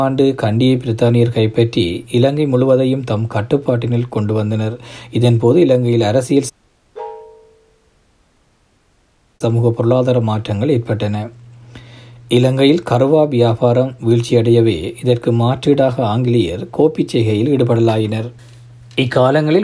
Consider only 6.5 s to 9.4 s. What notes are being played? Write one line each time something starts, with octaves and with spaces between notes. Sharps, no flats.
G#4 A4 B4 D#5 G#5 A#5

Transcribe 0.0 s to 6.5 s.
ஆண்டு கண்டியை பிரித்தானியர் கைப்பற்றி இலங்கை முழுவதையும் தம் கட்டுப்பாட்டினில் கொண்டு வந்தனர். இதன்போது இலங்கையில் அரசியல்